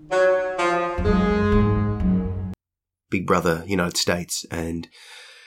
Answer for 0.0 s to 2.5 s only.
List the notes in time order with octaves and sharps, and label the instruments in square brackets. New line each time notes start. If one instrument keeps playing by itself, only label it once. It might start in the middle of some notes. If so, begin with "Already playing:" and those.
Already playing: [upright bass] D#3
[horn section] F#3
F3
[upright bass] F2
[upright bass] F#2 [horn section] G#3
[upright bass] G#2
F#2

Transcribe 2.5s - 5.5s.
Big Brother United States and